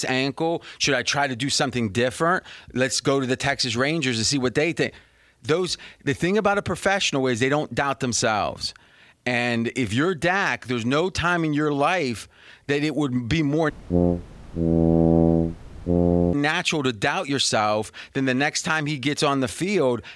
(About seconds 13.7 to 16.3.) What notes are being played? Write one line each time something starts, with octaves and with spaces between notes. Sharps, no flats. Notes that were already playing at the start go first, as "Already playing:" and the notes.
F2
E2
F2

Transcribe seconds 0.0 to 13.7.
ankle? Should I try to do something different? Let's go to the Texas Rangers and see what they think. Those the thing about a professional is they don't doubt themselves. And if you're Dak, there's no time in your life that it would be more